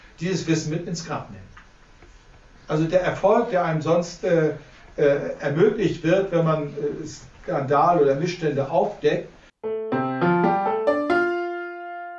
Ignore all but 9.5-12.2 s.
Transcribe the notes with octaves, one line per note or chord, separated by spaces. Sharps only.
A3
C3 C4
F3 F4
G3 G4
A3 A4
D4 D5
F4 F5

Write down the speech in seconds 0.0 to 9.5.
dieses Wissen mit ins Grab nehmen. Also der Erfolg, der einem sonst äh, äh, ermöglicht wird, wenn man äh, Skandal oder Missstände aufdeckt,